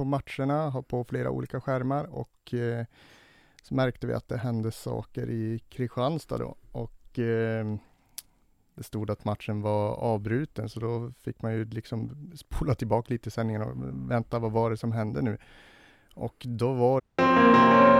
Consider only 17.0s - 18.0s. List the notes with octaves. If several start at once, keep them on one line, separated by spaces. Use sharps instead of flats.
F3 C4
A#3
C3 C4
C#4